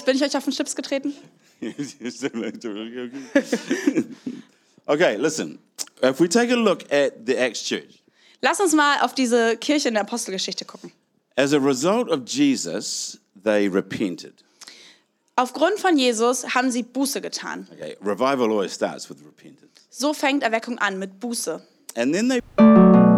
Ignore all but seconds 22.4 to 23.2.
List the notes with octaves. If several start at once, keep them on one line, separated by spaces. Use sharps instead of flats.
A3 D5
F#3
B2